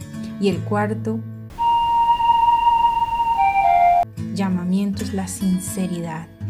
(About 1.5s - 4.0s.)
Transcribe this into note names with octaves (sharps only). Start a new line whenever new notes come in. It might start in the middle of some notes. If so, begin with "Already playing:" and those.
A#5
G5
F5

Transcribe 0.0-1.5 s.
Y el cuarto